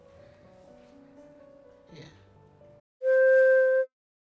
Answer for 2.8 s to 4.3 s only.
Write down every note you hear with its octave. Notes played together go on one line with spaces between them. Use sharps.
C5